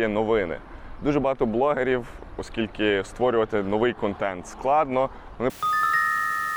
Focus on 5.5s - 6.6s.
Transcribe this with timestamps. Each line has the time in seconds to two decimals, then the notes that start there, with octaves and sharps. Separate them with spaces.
5.63 D#6
5.73 A6
5.83 E6
5.94 A#6